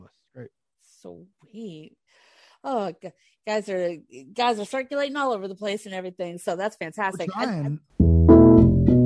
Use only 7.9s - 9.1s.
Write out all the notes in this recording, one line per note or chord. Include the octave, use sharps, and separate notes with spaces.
E2
B2 A3 E4
F1
B2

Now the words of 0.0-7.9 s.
us. Great. Sweet. Oh, guys are guys are circulating all over the place and everything. So that's We're fantastic. I- I-